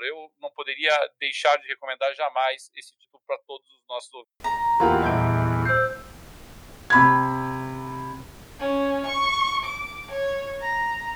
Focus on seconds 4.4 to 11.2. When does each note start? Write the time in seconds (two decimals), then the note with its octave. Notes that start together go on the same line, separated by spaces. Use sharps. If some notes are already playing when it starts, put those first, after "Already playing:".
4.44 A#5
4.80 E2 A#3 F4 G4 F#5 C6
5.02 D#1 D#5 E5 G6 D7
5.65 C5 E6 G6 C7
6.90 C3 B5 G#6
8.59 C#4
9.06 C#6
9.64 D6
10.11 C#5
10.61 A#5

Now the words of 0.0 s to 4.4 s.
Eu não poderia deixar de recomendar jamais esse título para todos os nossos ouvintes.